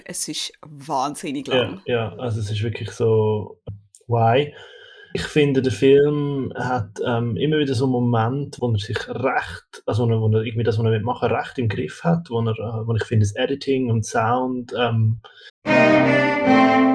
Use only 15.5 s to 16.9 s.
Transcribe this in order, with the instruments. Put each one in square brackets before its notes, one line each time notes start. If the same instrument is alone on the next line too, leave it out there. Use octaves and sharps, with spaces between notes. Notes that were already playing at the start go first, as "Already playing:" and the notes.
[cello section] C3 G3 A#3 D#4
D4
A#2 A3 C4